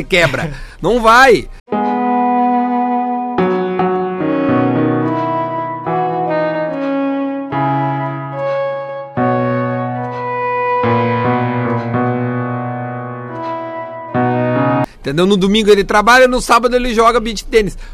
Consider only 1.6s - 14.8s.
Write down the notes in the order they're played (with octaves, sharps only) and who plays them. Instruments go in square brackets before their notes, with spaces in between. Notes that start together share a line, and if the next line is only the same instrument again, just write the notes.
[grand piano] G#3 [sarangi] B3
[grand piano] F#3
F#3
[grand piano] D#3 [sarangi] C#4
[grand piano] B2
D#3
[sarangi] E4
[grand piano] E3 [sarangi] F#4
[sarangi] D#4
C#4
[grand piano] C#3 [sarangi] E4
[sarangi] C#5
[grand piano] B2 [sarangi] C#5
[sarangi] B4
[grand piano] A#2
B2
A#2
B2
[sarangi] E4
[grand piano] B2 [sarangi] D#4
[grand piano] C#3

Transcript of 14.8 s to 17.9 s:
Entendeu? No domingo ele trabalha, no sábado ele joga beach tênis.